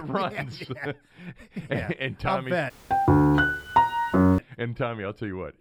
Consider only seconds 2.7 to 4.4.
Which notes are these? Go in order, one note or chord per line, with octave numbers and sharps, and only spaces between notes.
G5
D2
F#6
A#5
F#2